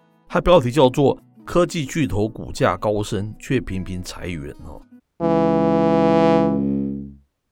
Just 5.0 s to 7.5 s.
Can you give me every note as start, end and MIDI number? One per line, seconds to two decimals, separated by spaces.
5.22 7.20 37
5.22 6.65 52